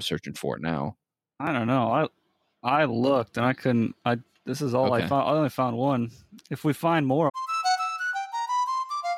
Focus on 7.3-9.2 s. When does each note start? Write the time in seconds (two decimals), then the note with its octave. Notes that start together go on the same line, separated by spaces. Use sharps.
7.35 C6
7.48 E6
7.64 F#5
7.79 E6
7.99 F#6
8.14 G5
8.32 A#5
8.48 B5
8.67 C6
8.90 D6
9.03 F5